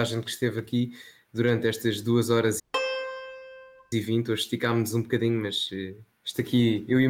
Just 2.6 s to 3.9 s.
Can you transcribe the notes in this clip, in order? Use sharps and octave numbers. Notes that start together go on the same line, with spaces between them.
C5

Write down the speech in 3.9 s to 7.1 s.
e vinte. Hoje esticámos um bocadinho, mas uh, isto aqui, eu e o